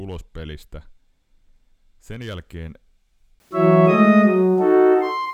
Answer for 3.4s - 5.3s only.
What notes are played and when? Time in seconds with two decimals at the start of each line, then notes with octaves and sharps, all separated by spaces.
3.53 E3 F#3 C#5 E5
3.87 G#3 A3 D#5 D#6
4.24 F#3
4.59 D#4 F#4 A4
5.01 C6